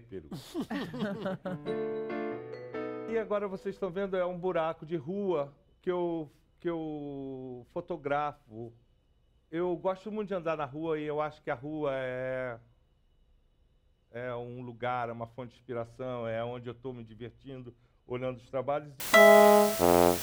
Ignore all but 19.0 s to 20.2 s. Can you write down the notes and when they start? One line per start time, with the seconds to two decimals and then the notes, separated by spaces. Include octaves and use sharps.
19.14 G#3 E5
19.80 F2